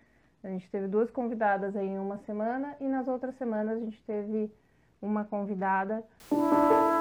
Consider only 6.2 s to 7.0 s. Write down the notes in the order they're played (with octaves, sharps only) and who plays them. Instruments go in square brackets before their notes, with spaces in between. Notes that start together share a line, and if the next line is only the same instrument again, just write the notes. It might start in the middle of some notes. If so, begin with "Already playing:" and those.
[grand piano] D4 [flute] E4
[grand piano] D4
A4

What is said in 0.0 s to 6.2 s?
A gente teve duas convidadas aí em uma semana e nas outras semanas a gente teve uma convidada